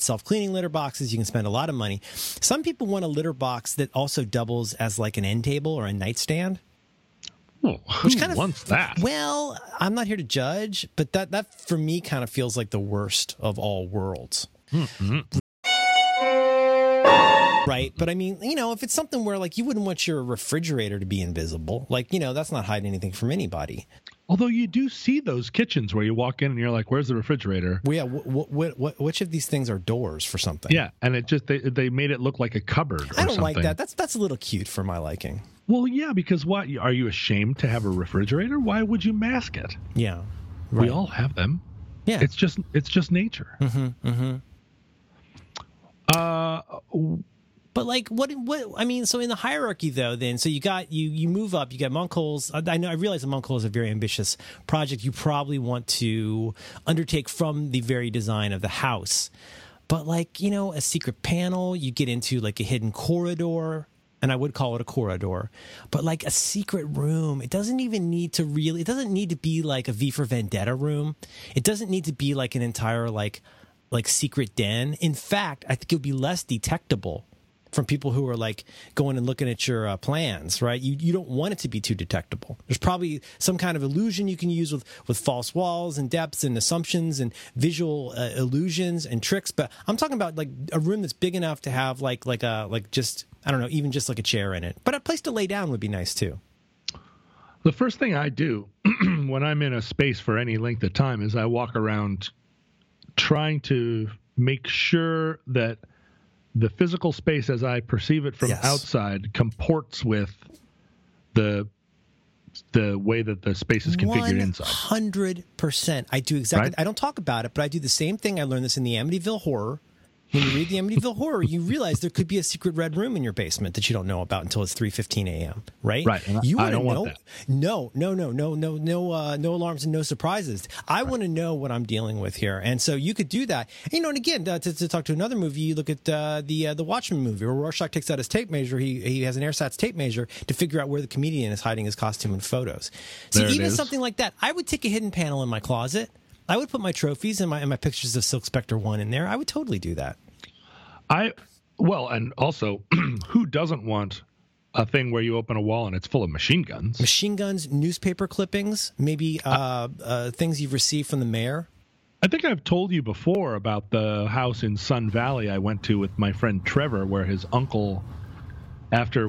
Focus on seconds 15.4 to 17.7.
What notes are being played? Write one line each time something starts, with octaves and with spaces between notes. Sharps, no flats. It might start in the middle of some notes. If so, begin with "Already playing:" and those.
F#5
C4
C#5 A5 A#5 C#6